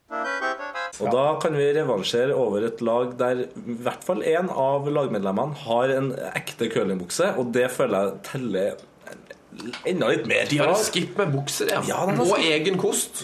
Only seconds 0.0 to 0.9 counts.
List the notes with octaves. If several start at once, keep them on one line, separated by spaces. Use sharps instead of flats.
A#3 D4 E4
C#4 B4 G6
C4 E4 G4 G#4 C#6 G6
D4 C#5
C5 F5 G#5 B5 D#6 E6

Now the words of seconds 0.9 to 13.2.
Og da kan vi revansjere over et lag der i hvert fall én av lagmedlemmene har en ekte curlingbukse, og det føler jeg teller enda litt mer. De har skip med bukser, ja. Ja, og egen kost.